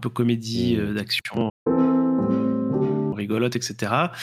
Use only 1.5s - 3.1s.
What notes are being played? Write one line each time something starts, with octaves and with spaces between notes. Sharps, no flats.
E3 C4 A4
A2 G3 C4
D3 A3 D4 G4